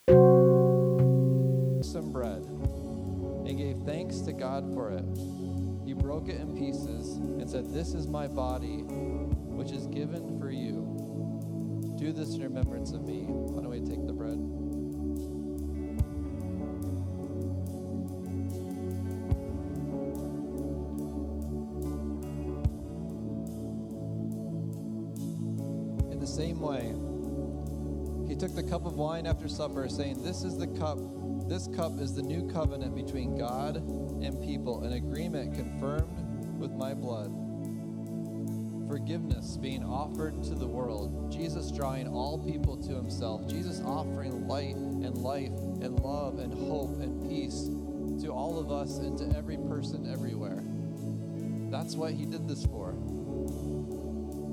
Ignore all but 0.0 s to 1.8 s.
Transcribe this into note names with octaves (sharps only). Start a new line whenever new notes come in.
C3 F#3 F#4 C5
C3